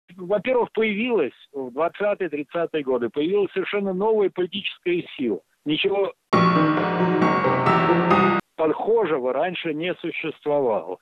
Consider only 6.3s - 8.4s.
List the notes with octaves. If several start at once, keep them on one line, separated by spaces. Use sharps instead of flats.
A#1 C#6
D#3
G#2
F#3
F#1 C#6
C3
E2 E6
F3
C2 D#6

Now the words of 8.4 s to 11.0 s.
похожего раньше не существовало.